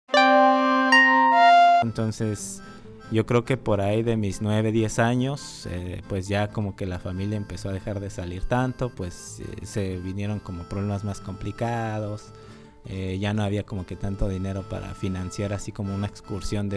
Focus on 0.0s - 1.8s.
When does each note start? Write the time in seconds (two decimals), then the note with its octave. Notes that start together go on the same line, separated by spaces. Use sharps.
0.14 C4 D5 G5
0.92 A#5
1.34 F5